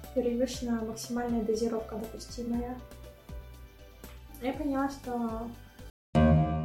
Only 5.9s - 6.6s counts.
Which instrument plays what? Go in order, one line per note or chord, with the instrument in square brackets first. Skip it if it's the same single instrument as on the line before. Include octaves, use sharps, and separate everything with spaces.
[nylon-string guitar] D#2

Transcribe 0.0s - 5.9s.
перевышена максимальная дозировка допустимая. Я поняла, что